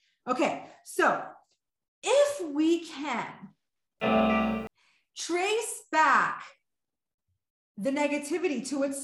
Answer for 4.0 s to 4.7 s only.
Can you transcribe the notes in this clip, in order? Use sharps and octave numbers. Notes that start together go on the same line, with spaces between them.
C2 C3 F#3 A3
G4